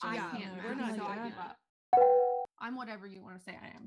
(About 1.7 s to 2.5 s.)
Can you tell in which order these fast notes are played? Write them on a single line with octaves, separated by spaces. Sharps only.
F#5 B4 G5